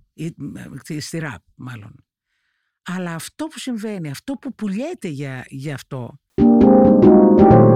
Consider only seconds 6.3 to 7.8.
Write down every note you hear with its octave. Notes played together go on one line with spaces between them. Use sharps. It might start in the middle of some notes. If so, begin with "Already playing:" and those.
A#3 D4 G4
G#3 C4 G4 G#4
G3 A#3 D#4
G3 G#3 D#4 F4 F#4
A3 E4 G4 D5
A#2 D#3 F#3 C5 C#5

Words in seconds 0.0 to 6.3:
ή, ε, στη ραπ μάλλον. Αλλά αυτό που συμβαίνει, αυτό που πουλιέται για, για αυτό,